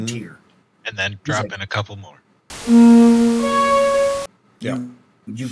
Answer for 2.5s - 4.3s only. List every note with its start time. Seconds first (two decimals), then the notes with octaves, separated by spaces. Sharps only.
2.67 A#3
3.41 C#5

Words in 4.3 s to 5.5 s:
yeah. You,